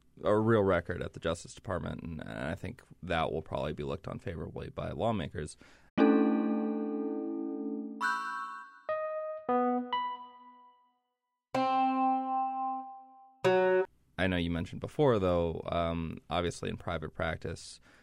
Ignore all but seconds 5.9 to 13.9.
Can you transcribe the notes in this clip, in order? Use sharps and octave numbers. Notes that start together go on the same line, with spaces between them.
A3 C#4 D4 E4 A4
B5 C#6 E6 F#6 G6
D#5
B3
B5
C4
F#3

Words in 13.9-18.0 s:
I know you mentioned before, though, um, obviously in private practice,